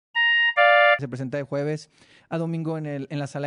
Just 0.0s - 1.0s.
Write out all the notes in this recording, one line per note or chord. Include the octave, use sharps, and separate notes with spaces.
A#5
D5 F5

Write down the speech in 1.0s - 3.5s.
se presenta de jueves a domingo en, el, en la sala